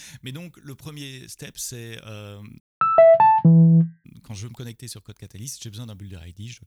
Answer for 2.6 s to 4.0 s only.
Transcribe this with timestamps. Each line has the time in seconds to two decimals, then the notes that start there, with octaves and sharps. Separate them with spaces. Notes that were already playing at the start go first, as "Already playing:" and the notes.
2.81 E6
2.98 E5
3.20 A5
3.45 E3